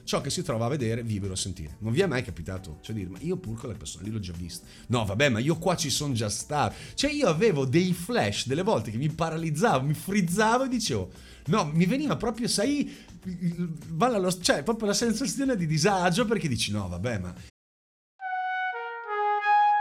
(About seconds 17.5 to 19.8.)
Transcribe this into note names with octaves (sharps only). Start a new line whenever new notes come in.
F#5
A#4
G#4
G#5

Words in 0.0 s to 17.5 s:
ciò che si trova a vedere, vivere o sentire. Non vi è mai capitato? Cioè dire, ma io pur con la persona lì l'ho già vista. No, vabbè, ma io qua ci sono già stato. Cioè io avevo dei flash delle volte che mi paralizzavo, mi frizzavo e dicevo, no, mi veniva proprio, sai, cioè proprio la sensazione di disagio perché dici no vabbè ma